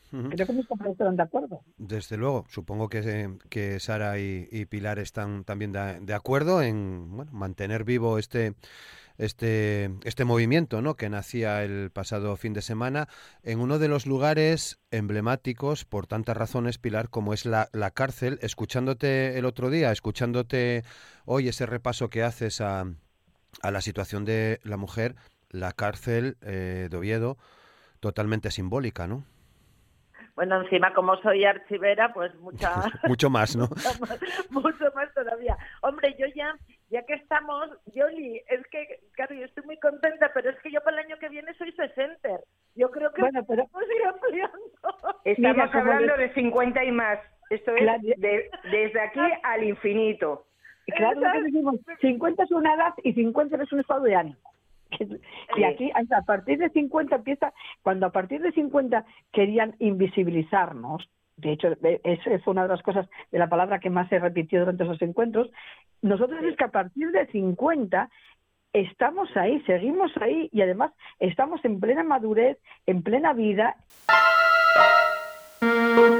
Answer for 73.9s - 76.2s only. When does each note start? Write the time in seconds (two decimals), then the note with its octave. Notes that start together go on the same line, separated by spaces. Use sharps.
74.09 E5 A5 C6 F6
74.76 D#5 F5 A#5
75.62 A#3
75.97 A#4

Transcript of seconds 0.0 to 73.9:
Creo que mis compañeros estarán de acuerdo. Desde luego, supongo que, que Sara y, Pilar están también de, acuerdo en mantener vivo este este, este movimiento ¿no? que nacía el pasado fin de semana en uno de los lugares emblemáticos por tantas razones, Pilar, como es la, la cárcel. Escuchándote el otro día, escuchándote hoy ese repaso que haces a, a la situación de la mujer, la cárcel eh, de Oviedo, totalmente simbólica, ¿no? Bueno, encima como soy archivera, pues mucha... mucho más, ¿no? mucho, más, todavía. Hombre, yo ya, ya que estamos, Yoli, es que, claro, yo estoy muy contenta, pero es que yo para el año que viene soy 60. Yo creo que bueno, pero... ir ampliando. Estamos hablando de 50 y más. Esto es de, desde aquí al infinito. Claro, lo que decimos, 50 es una edad y 50 es un estado de ánimo. Y aquí, a partir de 50 empieza, cuando a partir de 50 querían invisibilizarnos, de hecho, esa es una de las cosas de la palabra que más se repitió durante esos encuentros, nosotros es que a partir de 50 estamos ahí, seguimos ahí y además estamos en plena madurez, en plena vida,